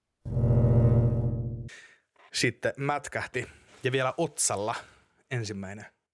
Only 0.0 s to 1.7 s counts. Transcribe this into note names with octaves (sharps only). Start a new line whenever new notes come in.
F1 A#2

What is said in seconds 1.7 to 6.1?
sitten mätkähti. Ja vielä otsalla ensimmäinen